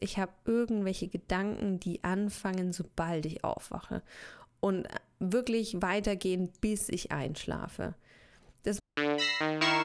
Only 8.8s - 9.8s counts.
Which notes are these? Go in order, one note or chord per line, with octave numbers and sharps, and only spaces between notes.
D3
B5 E6 A#6 C7
D#3
D#3 E4 A#4 C#6 C7 E7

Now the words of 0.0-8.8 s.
Ich habe irgendwelche Gedanken, die anfangen, sobald ich aufwache und wirklich weitergehen, bis ich einschlafe. Das